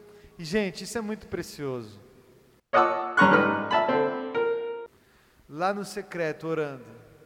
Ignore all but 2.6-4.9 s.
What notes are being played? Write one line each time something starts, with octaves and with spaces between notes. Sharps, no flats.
C#5 D#5 F#5 A5 D6 E6
G2 C#4 A#5 C#6 F#6
G#2 G3 B4 F6
E5 A5 B5
D3 C4
A#4